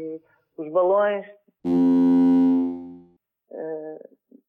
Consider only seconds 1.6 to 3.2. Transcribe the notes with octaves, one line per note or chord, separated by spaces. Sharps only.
F2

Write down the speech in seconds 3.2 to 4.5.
uh,